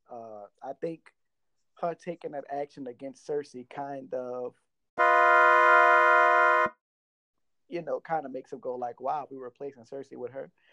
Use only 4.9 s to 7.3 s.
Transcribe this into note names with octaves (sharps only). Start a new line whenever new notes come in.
F4 B4 D#5 F5